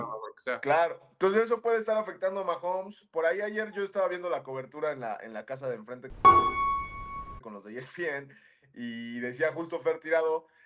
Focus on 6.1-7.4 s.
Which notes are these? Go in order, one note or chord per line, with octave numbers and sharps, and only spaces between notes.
C#6